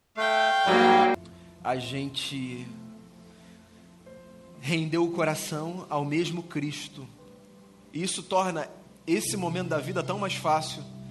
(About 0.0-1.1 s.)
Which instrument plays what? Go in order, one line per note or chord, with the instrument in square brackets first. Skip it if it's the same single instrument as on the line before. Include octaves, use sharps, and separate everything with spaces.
[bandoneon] A3 [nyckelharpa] F5 G5
[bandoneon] G#2 G3 [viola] F#3 A#3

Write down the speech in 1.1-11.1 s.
a gente rendeu o coração ao mesmo Cristo. E isso torna esse momento da vida tão mais fácil,